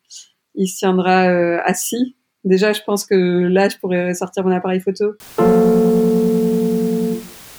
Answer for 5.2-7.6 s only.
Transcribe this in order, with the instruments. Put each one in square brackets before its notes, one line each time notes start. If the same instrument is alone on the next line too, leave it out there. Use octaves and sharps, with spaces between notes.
[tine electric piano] F3 F#3 A#3 F4 A4